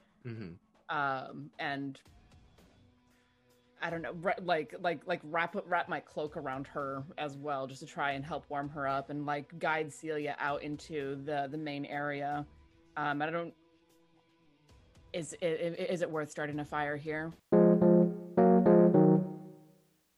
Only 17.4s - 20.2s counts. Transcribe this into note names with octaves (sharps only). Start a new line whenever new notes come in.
F3 G#3
F3 G#3
F#3 A#3
F3 G#3
D#3 F#3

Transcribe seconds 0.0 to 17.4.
hmm Um, and I don't know, ra- like like like wrap wrap my cloak around her as well, just to try and help warm her up and like guide Celia out into the the main area. Um, I don't. Is, is is it worth starting a fire here?